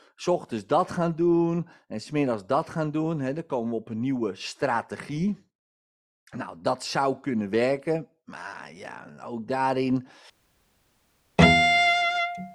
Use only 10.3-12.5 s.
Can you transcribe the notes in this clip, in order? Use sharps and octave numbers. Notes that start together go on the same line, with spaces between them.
E2 E3 F5